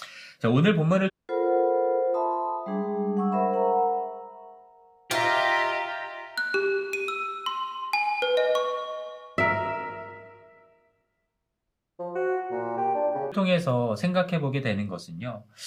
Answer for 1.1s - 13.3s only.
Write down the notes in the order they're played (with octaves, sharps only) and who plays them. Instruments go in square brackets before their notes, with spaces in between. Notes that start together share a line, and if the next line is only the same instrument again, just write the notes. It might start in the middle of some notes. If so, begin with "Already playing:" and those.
[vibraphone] F4 A4 A#4 C5 F#5 B5
E5 A5 B5 C6 D#6
G3 G#3 D4 G#4
F#5 C#6 E6
A#4 C5 E5 B5
A#4 F#5 A#5
[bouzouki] F4 [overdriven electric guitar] G4 [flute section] D#5 E5 A#5
[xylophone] F#6
G4
D#7
E6
C6
G#5
B4
D#5
C#6
[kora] A#4 E5
[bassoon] F3
F#4
A#2
G4
D4
C#3